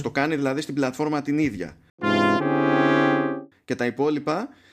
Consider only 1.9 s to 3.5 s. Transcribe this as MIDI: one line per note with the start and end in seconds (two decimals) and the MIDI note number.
2.01 2.37 44
2.01 2.37 48
2.01 2.37 52
2.01 2.37 61
2.01 2.37 65
2.40 3.41 50
2.40 3.41 60
2.40 3.41 61
2.40 3.41 64
2.40 3.41 67
2.40 3.41 68